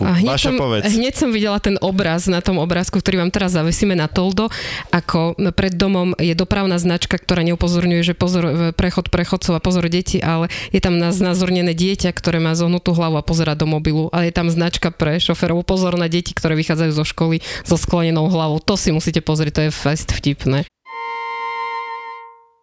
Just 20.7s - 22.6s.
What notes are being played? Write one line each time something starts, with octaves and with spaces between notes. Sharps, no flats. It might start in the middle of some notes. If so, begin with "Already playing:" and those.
A#4 C6